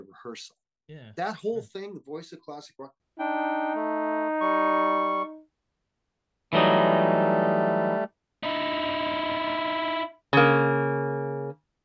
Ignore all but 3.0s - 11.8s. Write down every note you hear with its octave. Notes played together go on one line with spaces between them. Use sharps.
D4 D#4 G5
A3
G3 C#6
E3 F#3 G3 A3 D#4
D#4 E4
C#3 A#3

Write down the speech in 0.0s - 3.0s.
of rehearsal. yeah. That whole Sure. thing, the voice of classic rock,